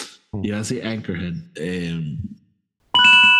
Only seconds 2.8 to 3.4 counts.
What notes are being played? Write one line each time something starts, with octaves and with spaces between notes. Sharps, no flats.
B5 F#6 F#7
E7
F#7
E7